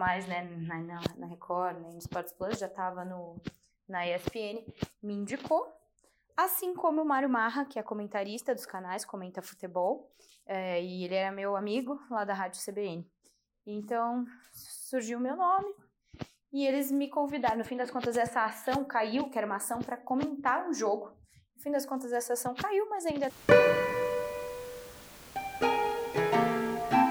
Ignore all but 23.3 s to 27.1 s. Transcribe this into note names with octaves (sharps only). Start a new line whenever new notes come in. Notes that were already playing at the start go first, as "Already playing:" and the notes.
B4 D5
G5
G#4 A#4 G#5 A#5
E3 G#4 B4
A#3 G4 A4 F5 A#5
A#3 C4 E4 G5 A5